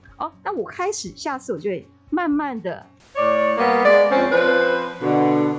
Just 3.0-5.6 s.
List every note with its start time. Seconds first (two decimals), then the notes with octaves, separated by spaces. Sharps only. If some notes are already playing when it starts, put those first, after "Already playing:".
3.16 A2 C#5 D5
3.58 G3 A#3 B3
3.85 G#3 D5
4.11 F2 C4 C#4
4.31 F3 C4 B4
5.02 B2 D3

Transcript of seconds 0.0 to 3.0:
哦，那我开始下次我就会慢慢的，